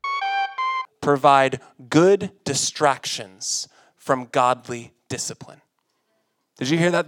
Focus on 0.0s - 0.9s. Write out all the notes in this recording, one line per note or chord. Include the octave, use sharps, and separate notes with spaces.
C#6
G5
C6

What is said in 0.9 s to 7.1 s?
provide good distractions from godly discipline. Did you hear that?